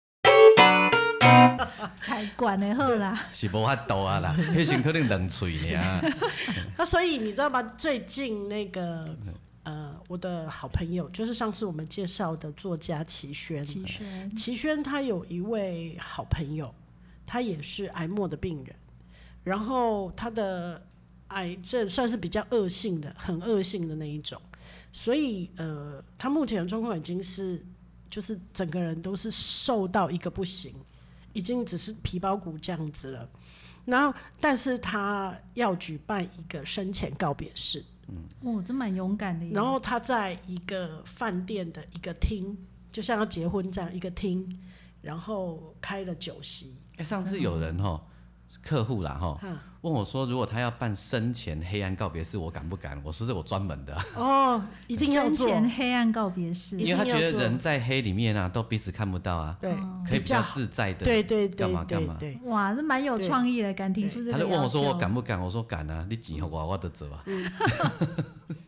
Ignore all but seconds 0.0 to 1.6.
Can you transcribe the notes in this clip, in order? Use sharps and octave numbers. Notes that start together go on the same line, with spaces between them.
G4 A4 A#4 C#5
F#3 D4 B4
A#4
B2 B3 C4 D#4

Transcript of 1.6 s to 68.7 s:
才管的好啦，是无法度啊啦， 迄时可能两喙尔。啊所以你知道吗？最近那个呃，我的好朋友，就是上次我们介绍的作家齐轩，齐轩，齐轩他有一位好朋友，他也是癌末的病人，然后他的癌症算是比较恶性的，很恶性的那一种，所以呃，他目前的状况已经是。就是整个人都是瘦到一个不行，已经只是皮包骨这样子了。然后，但是他要举办一个生前告别式，嗯，哦，这蛮勇敢的。然后他在一个饭店的一个厅，就像要结婚这样一个厅，然后开了酒席。哎、欸，上次有人哈。客户啦哈，问我说，如果他要办生前黑暗告别式，我敢不敢？我说这是我专门的哦， 一定要做生前黑暗告别式，因为他觉得人在黑里面啊，都彼此看不到啊，对，可以比较自在的，对对对，干嘛干嘛？哇，这蛮有创意的，敢提出这个。他就问我说，我敢不敢？我说敢啊，你几号我我的走啊。